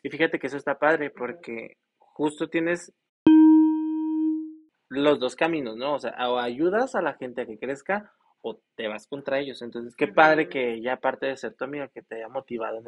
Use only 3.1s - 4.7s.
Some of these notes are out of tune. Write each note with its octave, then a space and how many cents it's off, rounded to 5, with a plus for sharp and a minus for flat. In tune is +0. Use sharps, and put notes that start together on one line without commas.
D#4 +15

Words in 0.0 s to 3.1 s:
Y fíjate que eso está padre porque justo tienes